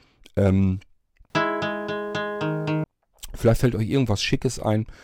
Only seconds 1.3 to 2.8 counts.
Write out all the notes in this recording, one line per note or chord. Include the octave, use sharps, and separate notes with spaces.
G#3 E4
G#3
G#3
G#3
D#3
D#3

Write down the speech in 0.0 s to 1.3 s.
Ähm,